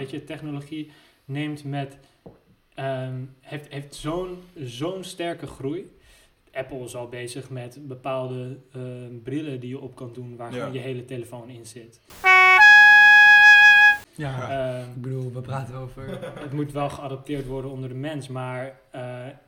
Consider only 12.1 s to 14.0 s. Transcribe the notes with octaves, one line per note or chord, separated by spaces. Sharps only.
F#4
G#5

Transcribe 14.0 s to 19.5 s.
ja, Ehm, ik bedoel, we praten over... het moet wel geadapteerd worden onder de mens, maar eh,